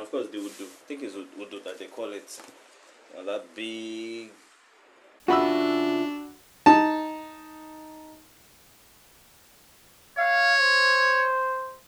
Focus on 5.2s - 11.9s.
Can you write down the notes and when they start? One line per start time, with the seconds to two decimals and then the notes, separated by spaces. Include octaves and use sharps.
5.28 C#3 D4 F4 F#4 E5 B5 E6
6.66 D#4 A5
10.18 C#5 F5
10.60 C5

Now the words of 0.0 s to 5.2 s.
of course the Udu. I think it's Udu that they call it. You know, that big